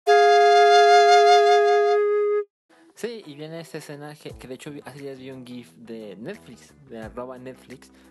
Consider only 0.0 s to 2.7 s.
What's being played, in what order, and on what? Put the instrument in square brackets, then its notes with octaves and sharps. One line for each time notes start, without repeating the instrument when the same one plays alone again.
[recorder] G#4 [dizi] F5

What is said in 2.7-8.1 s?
Sí, y viene esta escena que, que de hecho hace días vi un GIF de Netflix, de arroba Netflix,